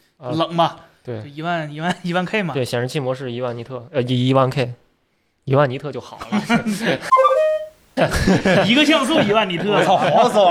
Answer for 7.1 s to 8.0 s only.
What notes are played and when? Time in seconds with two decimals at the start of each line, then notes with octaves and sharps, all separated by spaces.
7.12 C6
7.18 C5
7.23 D6
7.29 C5
7.35 D#5